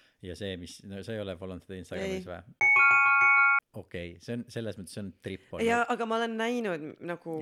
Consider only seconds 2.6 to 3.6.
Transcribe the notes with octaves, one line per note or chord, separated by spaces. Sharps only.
G#5 C#7
C#6 F6 D#7
G#5 D#7
C#6 F6
G#5 C#7
C#6 F6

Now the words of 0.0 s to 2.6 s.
ja see, mis, no sa ei ole follownud teda Instagramis või?